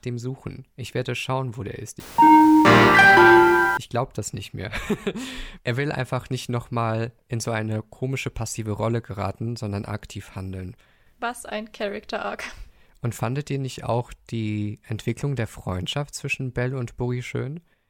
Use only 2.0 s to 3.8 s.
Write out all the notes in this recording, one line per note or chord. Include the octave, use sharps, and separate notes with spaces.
D#4 A#5
A#1 A#2 G3 D6
G5 G6 B6
F4 A5 B5 F6 G6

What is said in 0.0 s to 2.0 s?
dem suchen. Ich werde schauen, wo der ist.